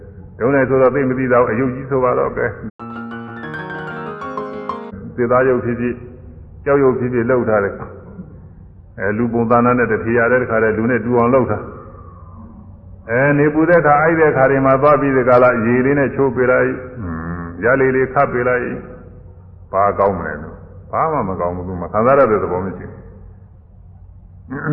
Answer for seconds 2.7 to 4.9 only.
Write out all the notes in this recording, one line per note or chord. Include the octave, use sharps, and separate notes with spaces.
A#2 E6
E6
A#2 F6
A#2 F#6
A#2
A6
D#3 G#6
G6
F#3 G#6
G6
D#3 F#6
A#3 F6
E6
G#3 D#6
C4 C#6
G#3 C6
G#3
A#3 C6